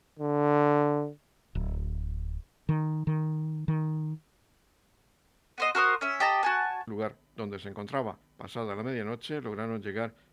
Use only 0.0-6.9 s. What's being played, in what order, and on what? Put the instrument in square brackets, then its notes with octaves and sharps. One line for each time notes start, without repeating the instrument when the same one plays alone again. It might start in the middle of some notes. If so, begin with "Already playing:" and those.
[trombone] D3
[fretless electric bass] D1
D#3
D#3
D#3
[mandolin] B3 C5 D#5
F#4 A#4 C5 D#6
C#4 E5
G4 D#5 A5 A#5
F#4 G#5 A5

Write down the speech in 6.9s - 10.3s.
lugar donde se encontraba. Pasada la medianoche lograron llegar